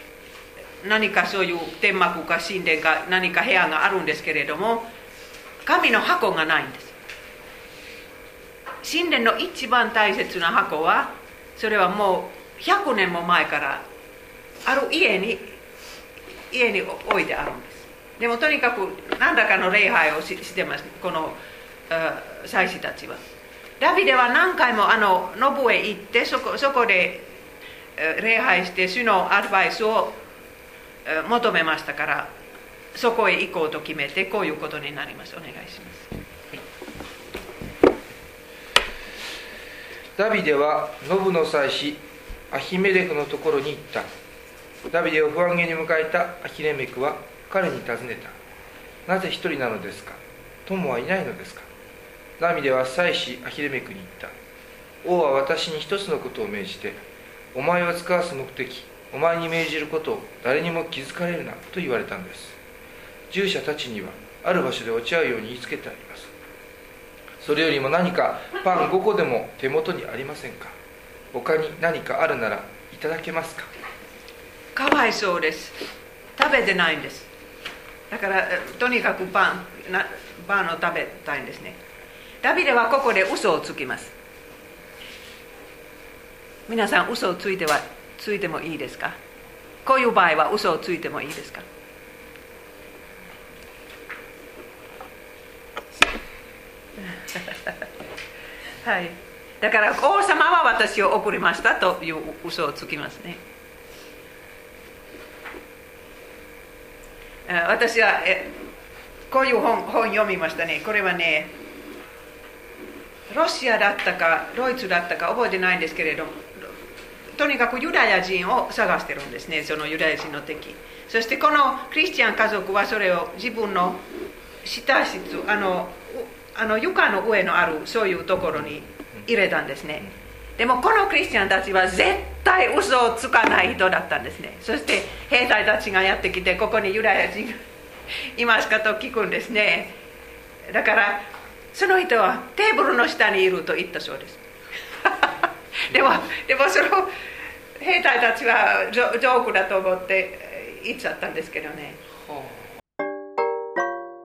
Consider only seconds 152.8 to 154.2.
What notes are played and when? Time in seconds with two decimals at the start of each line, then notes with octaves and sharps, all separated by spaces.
152.99 D4 G4 D5
153.38 G4 A#4 D5 G5 A#5
153.76 F4 C#5 F5 C#6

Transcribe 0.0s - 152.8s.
何かそういう天幕か神殿か何か部屋があるんですけれども神の箱がないんです。神殿の一番大切な箱は それはもう100年も前から ある家に家に置いてあるんです。でもとにかく何らかの礼拝をししてますこの祭司たちは。ダビデは何回もあのノブへ行ってそこそこで礼拝して主のアドバイスを求めましたからそこへ行こうと決めてこういうことになります。お願いします。ダビデはノブの祭司アヒメレクのところに行った。ダビデを不安げに迎えたアヒレメクは彼に尋ねた。なぜ一人なのですか？友はいないのですか？ダビデは祭司アヒレメクに言った。王は私に一つのことを命じてお前を使わす目的お前に命じることを誰にも気づかれるなと言われたんです。従者たちにはある場所で落ち合うように言いつけてあります。それよりも何かパン5個でも手元にありませんか？他に何かあるならいただけますか？かわいそうです。食べてないんです。だからとにかくパンなパンを食べたいんですね。ダビデはここで嘘をつきます。皆さん嘘をついてはついてもいいですか？こういう場合は嘘をついてもいいですか？はい。だから王様は私を送りましたという嘘をつきますね。私はえこういう本本読みましたね。これはねロシアだったかドイツだったか覚えてないんですけれども。とにかくユダヤ人を探してるんですねそのユダヤ人の敵。そしてこのクリスチャン家族はそれを自分の下室あのあの床の上のあるそういうところに入れたんですね。でもこのクリスチャンたちは絶対嘘をつかない人だったんですね。そして兵隊たちがやってきてここにユダヤ人がいますかと聞くんですね。だからその人はテーブルの下にいると言ったそうです。でもでもその兵隊たちはジョジョークだと思って言っちゃったんですけどね。